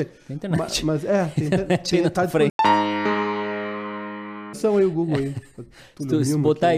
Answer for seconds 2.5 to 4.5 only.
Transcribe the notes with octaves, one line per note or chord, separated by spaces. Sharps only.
A5
G#2 A#5
G#3